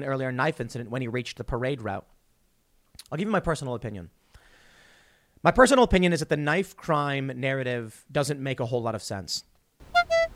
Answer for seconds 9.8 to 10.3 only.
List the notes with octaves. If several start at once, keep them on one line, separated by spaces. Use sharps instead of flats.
F5
E5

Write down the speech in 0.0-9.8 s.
earlier knife incident when he reached the parade route. I'll give you my personal opinion. My personal opinion is that the knife crime narrative doesn't make a whole lot of sense.